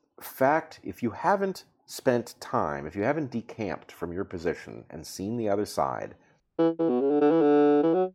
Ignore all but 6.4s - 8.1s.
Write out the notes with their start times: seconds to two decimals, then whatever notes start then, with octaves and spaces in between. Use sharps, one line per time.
6.59 E3
6.79 E3
6.89 B2
7.01 C#3
7.11 D3
7.21 D3
7.31 E3
7.41 D3
7.83 E3
7.94 F#3